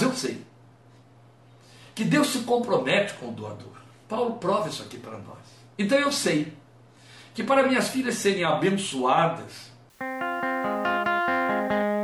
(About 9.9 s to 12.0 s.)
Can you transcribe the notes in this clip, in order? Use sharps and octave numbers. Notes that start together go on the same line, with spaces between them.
C4
F4
C4
G#3
F4
F4
C4
G#3
G#3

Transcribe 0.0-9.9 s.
eu sei que Deus se compromete com o doador. Paulo prova isso aqui para nós. Então eu sei que para minhas filhas serem abençoadas